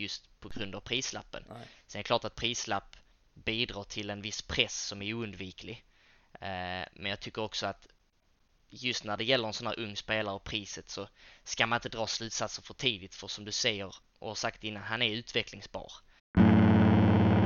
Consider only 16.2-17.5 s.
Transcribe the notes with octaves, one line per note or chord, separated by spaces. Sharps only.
F#2 A2